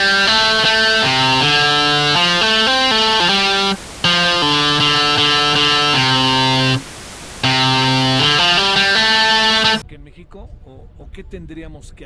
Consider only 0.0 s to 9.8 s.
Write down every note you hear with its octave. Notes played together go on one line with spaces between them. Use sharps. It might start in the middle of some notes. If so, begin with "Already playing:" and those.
Already playing: G3
A3
A3
C3
D3
F3
A3
C4
A3
F3
G3
F3
D3
D3
D3
D3
C3
C3
D3
F3
G3
G3
A3
A3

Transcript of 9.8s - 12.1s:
aquí en México, o, o qué tendríamos que